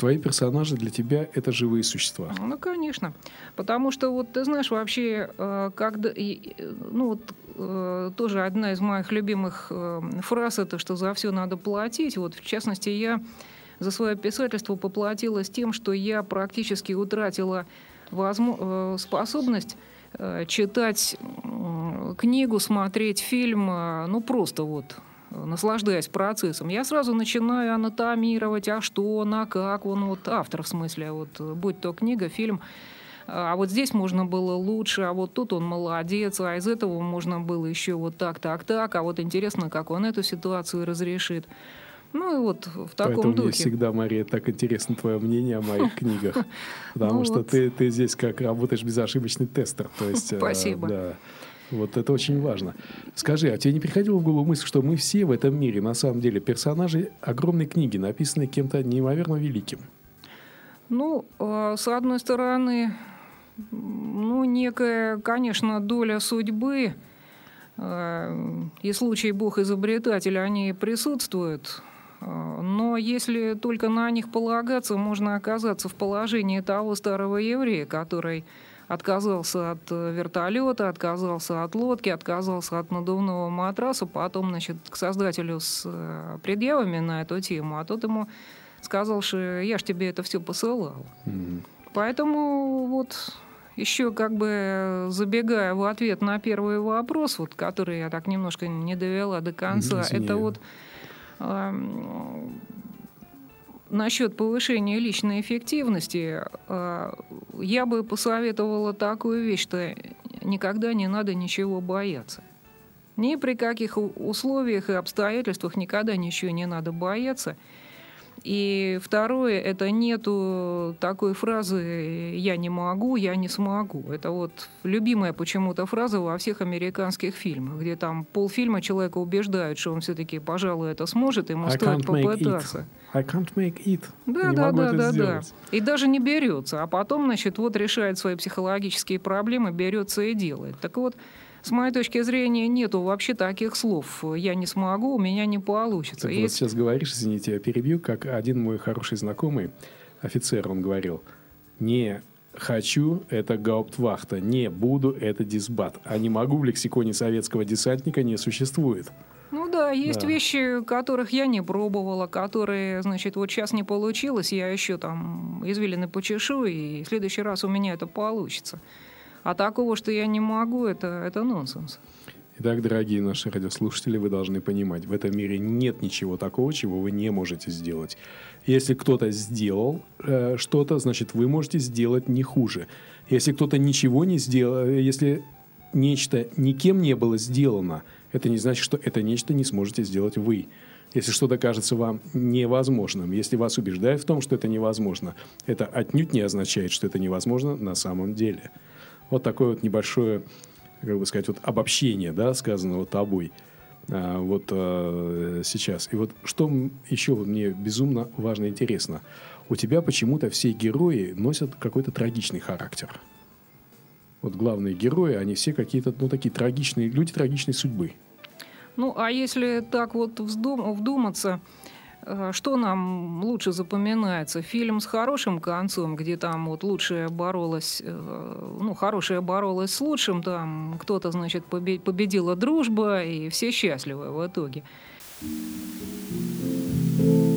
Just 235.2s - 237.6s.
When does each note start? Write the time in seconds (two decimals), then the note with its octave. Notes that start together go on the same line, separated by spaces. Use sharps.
235.42 F#3 A#3 D#4
235.71 G3 B3 D#4
236.00 G3 B3 E4 G#4
236.30 C3 F3 A#3
236.59 F#3 A3 C4 E4 A4
236.88 C3 E3 A3
237.18 E3 A3 C4 E4 A4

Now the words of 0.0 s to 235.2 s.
твои персонажи для тебя это живые существа? Ну, конечно. Потому что, вот ты знаешь, вообще, э, когда, ну, вот э, тоже одна из моих любимых э, фраз это, что за все надо платить. Вот, в частности, я за свое писательство поплатилась тем, что я практически утратила возможно, способность читать книгу, смотреть фильм, ну, просто вот наслаждаясь процессом, я сразу начинаю анатомировать, а что, на как, он вот автор в смысле, вот будь то книга, фильм, а вот здесь можно было лучше, а вот тут он молодец, а из этого можно было еще вот так, так, так, а вот интересно, как он эту ситуацию разрешит. Ну и вот в таком Поэтому духе. мне всегда, Мария, так интересно твое мнение о моих книгах. Потому ну что ты, ты здесь как работаешь безошибочный тестер. То есть, э, Спасибо. Да. Вот это очень важно. Скажи, а тебе не приходила в голову мысль, что мы все в этом мире, на самом деле, персонажи огромной книги, написанной кем-то неимоверно великим? Ну, э, с одной стороны, ну, некая, конечно, доля судьбы э, и случай бог-изобретатель, они присутствуют. Э, но если только на них полагаться, можно оказаться в положении того старого еврея, который отказался от э, вертолета, отказался от лодки, отказался от надувного матраса, потом, значит, к создателю с э, предъявами на эту тему, а тот ему сказал, что я ж тебе это все посылал. Mm-hmm. Поэтому вот еще как бы забегая в ответ на первый вопрос, вот, который я так немножко не довела до конца, mm-hmm, это вот насчет повышения личной эффективности, э, я бы посоветовала такую вещь, что никогда не надо ничего бояться. Ни при каких условиях и обстоятельствах никогда ничего не надо бояться– и второе, это нету такой фразы «я не могу, я не смогу». Это вот любимая почему-то фраза во всех американских фильмах, где там полфильма человека убеждают, что он все-таки, пожалуй, это сможет, ему I стоит попытаться. I can't make it. Да, не да, да, да, сделать. да. И даже не берется. А потом, значит, вот решает свои психологические проблемы, берется и делает. Так вот, с моей точки зрения, нету вообще таких слов. Я не смогу, у меня не получится. Ты вот сейчас говоришь, извините, я перебью, как один мой хороший знакомый, офицер, он говорил, не хочу– это гауптвахта, не буду– это дисбат, а не могу в лексиконе советского десантника не существует. Ну да, есть да. вещи, которых я не пробовала, которые, значит, вот сейчас не получилось, я еще там извилины почешу, и в следующий раз у меня это получится. А такого, что я не могу, это, это нонсенс. Итак, дорогие наши радиослушатели, вы должны понимать, в этом мире нет ничего такого, чего вы не можете сделать. Если кто-то сделал э, что-то, значит, вы можете сделать не хуже. Если кто-то ничего не сделал, э, если нечто никем не было сделано, это не значит, что это нечто не сможете сделать вы. Если что-то кажется вам невозможным, если вас убеждают в том, что это невозможно, это отнюдь не означает, что это невозможно на самом деле. Вот такое вот небольшое, как бы сказать, вот обобщение, да, сказанного тобой а, вот а, сейчас. И вот что еще мне безумно важно и интересно. У тебя почему-то все герои носят какой-то трагичный характер. Вот главные герои, они все какие-то, ну, такие трагичные, люди трагичной судьбы. Ну, а если так вот вздум, вдуматься, что нам лучше запоминается? Фильм с хорошим концом, где там вот лучшая боролась, э, ну, хорошая боролась с лучшим, там кто-то, значит, победила дружба, и все счастливы в итоге.